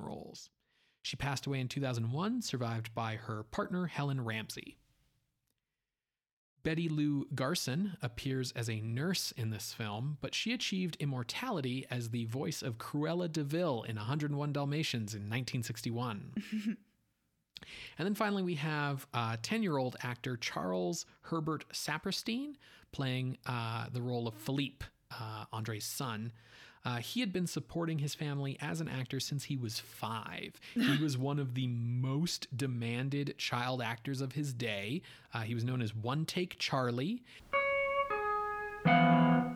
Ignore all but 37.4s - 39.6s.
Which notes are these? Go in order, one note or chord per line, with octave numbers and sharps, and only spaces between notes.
C#5
G#4
E3 F3 B3 F5 F#5